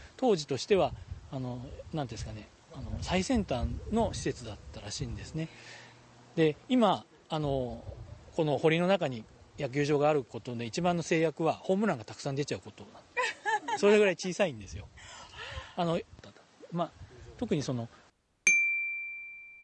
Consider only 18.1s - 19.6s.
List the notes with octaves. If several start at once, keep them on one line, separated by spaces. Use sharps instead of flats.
D7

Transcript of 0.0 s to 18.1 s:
当時としてはあのなんていうんですかねあの最先端の施設だったらしいんですね。で今あのこの堀の中に野球場があることで一番の制約はホームランがたくさん出ちゃうことそれぐらい小さいんですよ。あの、まあ、特にその